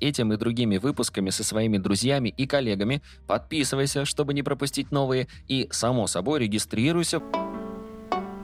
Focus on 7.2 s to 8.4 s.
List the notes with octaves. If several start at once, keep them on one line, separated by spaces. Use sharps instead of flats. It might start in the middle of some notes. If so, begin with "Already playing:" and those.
Already playing: A3 C#4
G3 E4
A3
G3 F#4